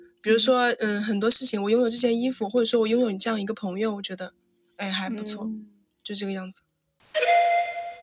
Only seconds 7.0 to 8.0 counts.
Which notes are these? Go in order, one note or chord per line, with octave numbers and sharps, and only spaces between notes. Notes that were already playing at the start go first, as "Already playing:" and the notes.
D#5
B4
F5